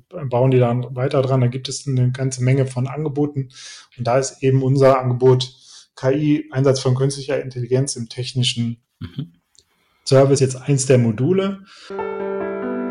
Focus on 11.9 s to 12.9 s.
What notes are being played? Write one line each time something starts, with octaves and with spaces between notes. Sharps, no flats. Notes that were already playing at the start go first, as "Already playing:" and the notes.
Already playing: G3
A4
G3
E4
B3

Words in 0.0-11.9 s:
bauen die dann weiter dran. Da gibt es eine ganze Menge von Angeboten. Und da ist eben unser Angebot KI, Einsatz von künstlicher Intelligenz im technischen mhm. Service jetzt eins der Module.